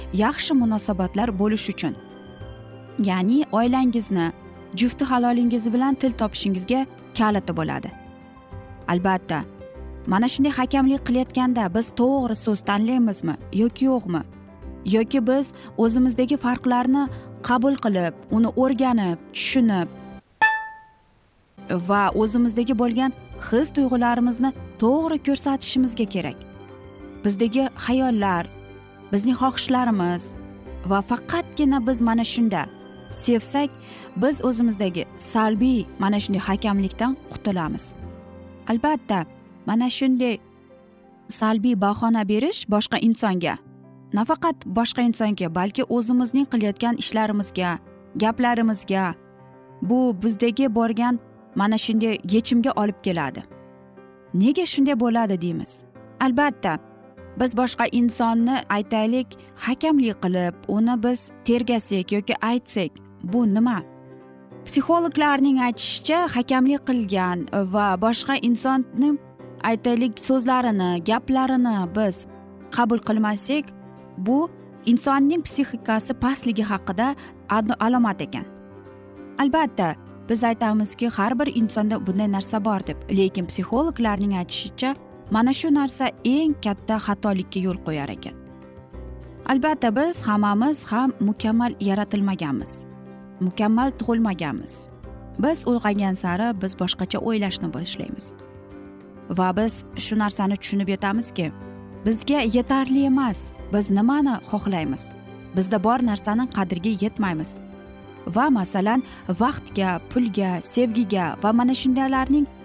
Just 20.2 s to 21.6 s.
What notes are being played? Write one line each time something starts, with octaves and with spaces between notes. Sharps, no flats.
A5